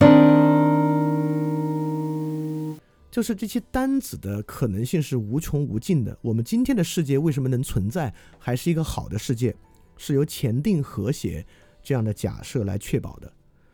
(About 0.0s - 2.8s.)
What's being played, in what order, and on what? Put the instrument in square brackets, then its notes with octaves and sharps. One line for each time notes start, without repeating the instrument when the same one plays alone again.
[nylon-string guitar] D#3 C4 D4